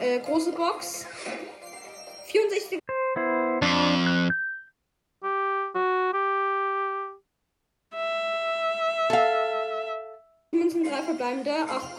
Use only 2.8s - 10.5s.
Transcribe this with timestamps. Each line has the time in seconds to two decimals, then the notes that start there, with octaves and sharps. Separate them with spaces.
2.89 C5
3.16 B3 E4 C5
3.62 F2 D4 D6
4.07 F#6
4.30 G6
5.24 G4
5.75 F#4
6.14 G4
7.96 E5
9.10 A4 F5